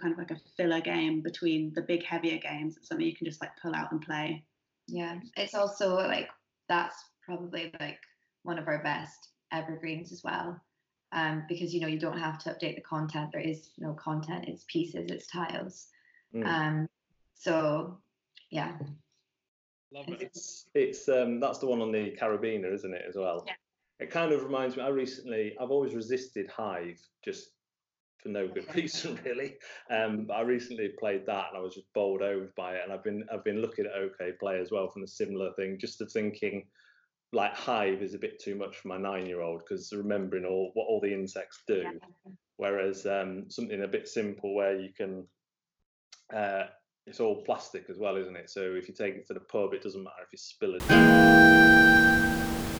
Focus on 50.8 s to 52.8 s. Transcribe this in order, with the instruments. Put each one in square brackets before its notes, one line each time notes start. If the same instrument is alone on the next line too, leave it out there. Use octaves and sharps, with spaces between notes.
[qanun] E3 G#3 A#3 [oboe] G5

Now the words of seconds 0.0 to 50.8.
kind of like a filler game between the big heavier games it's something you can just like pull out and play Yeah, it's also like that's probably like one of our best evergreens as well. Um, because you know you don't have to update the content. There is no content. It's pieces. It's tiles. Mm. Um, so yeah, Love it. It's it's um, that's the one on the Carabiner, isn't it, as well? Yeah. It kind of reminds me. I recently, I've always resisted Hive just for no good reason really. Um, but I recently played that and I was just bowled over by it. And I've been I've been looking at OK Play as well from a similar thing, just of thinking like Hive is a bit too much for my nine year old because remembering all what all the insects do. Yeah. Whereas um, something a bit simple where you can uh, it's all plastic as well, isn't it? So if you take it to the pub, it doesn't matter if you spill a